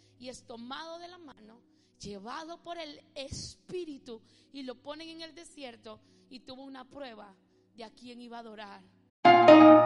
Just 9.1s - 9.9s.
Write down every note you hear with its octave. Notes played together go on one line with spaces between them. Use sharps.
A#2 F4 F5
A#2
D#4 D#5
A#2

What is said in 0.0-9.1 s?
y es tomado de la mano, llevado por el Espíritu y lo ponen en el desierto y tuvo una prueba de a quién iba a adorar